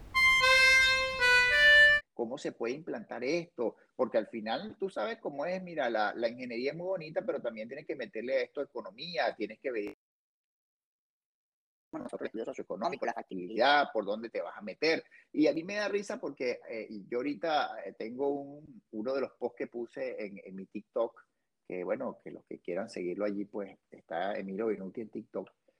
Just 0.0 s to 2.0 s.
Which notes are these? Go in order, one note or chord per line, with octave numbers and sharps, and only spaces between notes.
C6
C5
B4
D5